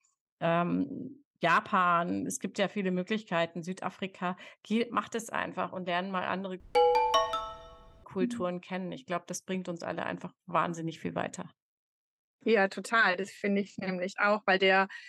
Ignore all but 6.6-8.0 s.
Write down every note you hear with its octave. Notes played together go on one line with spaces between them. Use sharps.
B4 G#5
A5
E5 C#6
E6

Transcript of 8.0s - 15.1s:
Kulturen kennen. Ich glaube, das bringt uns alle einfach wahnsinnig viel weiter. Ja, total. Das finde ich nämlich auch, weil der,